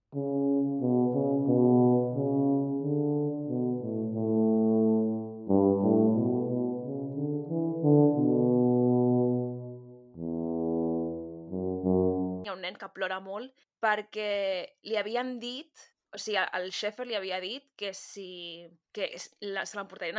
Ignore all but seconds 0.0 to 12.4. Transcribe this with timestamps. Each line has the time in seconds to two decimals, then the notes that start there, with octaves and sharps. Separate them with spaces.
0.15 C#3
0.81 B2
1.14 C#3
1.48 B2
2.15 C#3
2.82 D3
3.49 B2
3.82 A2
4.15 A2
5.49 G2
5.83 A2
6.15 B2
6.49 B2
6.82 C#3
7.16 D3
7.49 E3
7.83 D3
8.16 B2
10.17 E2
11.50 F#2
11.84 F#2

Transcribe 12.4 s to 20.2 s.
hi ha un nen que plora molt perquè li havien dit, o sigui, el Sheffer li havia dit que si que la, se l'emportarien